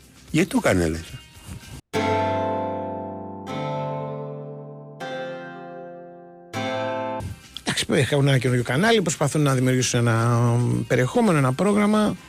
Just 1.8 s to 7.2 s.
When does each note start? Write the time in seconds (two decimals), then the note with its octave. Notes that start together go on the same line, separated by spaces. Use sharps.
1.93 G2 F3 A3 C4
3.47 D3 A3 C4 G4
5.00 F3 C4 G4
6.53 A2 A3 C4 G4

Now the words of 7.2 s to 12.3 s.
έχουν ένα καινούριο κανάλι, προσπαθούν να δημιουργήσουν ένα περιεχόμενο, ένα πρόγραμμα.